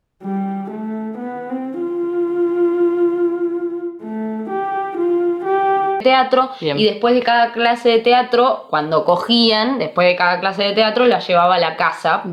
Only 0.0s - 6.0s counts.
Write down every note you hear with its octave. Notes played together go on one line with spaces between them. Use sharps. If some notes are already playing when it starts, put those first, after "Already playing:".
G3
A3
B3
C4
F4
A3
G4
F4
G4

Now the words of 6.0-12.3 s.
teatro Bien. y después de cada clase de teatro, cuando cogían, después de cada clase de teatro, la llevaba a la casa Bien.